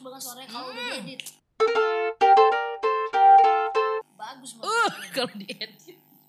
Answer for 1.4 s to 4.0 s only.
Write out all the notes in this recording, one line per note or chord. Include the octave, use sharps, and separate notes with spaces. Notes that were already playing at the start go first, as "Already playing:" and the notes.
A4
A#4
F4 A4
G4 A#4
A4 C5
A#4 D5
A4 C5
G4 A#4
A#4
F4 A4
A4 C5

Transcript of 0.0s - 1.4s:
banget suaranya kalau udah diedit